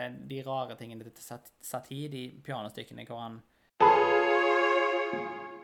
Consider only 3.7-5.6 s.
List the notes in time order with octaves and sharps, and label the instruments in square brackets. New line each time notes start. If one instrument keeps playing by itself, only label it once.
[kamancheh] F4 C#5 [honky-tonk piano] G#4 [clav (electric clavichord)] A4 B4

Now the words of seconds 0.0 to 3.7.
de rare tingene til Sat- i, de pianostykkene hvor han,